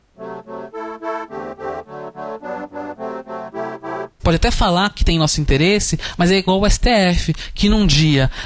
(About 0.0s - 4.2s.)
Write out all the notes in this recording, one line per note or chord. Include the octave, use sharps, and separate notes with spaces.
C3 F#3 A3
C3 F#3 A3
A3 E4 A4
A3 E4 A4
E2 D3 A3 C4 G4
E2 D3 A3 C4 G4
D3 F#3 A3
D3 F#3 A3
G2 F#3 B3 D4
G2 F#3 B3 D4
C3 F#3 A3 C4
C3 F#3 A3 C4
C3 F#3 A3 E4 G4
C3 F#3 A3 E4 G4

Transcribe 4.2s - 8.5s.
Pode até falar que tem nosso interesse, mas é igual o STF, que num dia